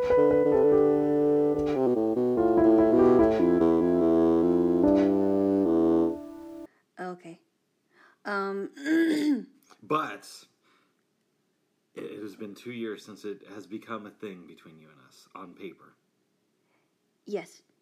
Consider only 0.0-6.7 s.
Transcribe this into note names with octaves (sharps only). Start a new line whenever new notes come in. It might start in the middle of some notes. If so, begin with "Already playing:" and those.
Already playing: B4
B4
D3
B4
D3
C3 A4
D3
G4
D3
C3
B2
A2
B2
A2 F4
E4
A2
E4
B2
G4
A2 E4
F2
E2
F2
E2
F2
G2 D4
E2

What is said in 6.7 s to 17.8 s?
Okay. Um, But it has been two years since it has become a thing between you and us on paper. yes,